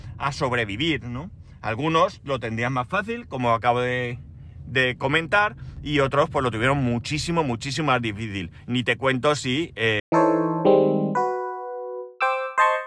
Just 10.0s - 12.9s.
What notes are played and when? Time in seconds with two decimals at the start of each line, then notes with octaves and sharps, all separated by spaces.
10.12 E3 D#4 A4 C5 C#5
10.65 D#3 G3 G#3 C4
11.15 F#4 B4
12.21 C5 G5 D6 E6
12.58 C5 D#5 A5 C6 C#6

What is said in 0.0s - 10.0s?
a sobrevivir, ¿no? Algunos lo tendrían más fácil, como acabo de comentar, y otros pues lo tuvieron muchísimo, muchísimo más difícil. Ni te cuento si